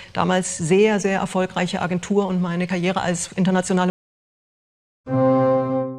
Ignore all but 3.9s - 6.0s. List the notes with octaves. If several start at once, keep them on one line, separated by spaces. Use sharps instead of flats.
C3 C4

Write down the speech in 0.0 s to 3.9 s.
damals sehr, sehr erfolgreiche Agentur und meine Karriere als internationale